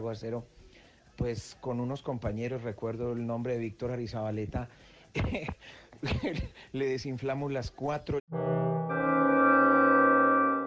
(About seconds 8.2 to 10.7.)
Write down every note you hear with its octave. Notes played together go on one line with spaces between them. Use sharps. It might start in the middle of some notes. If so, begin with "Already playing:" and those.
D#2 C3 E3
D#2 C#4 B4 C5 D6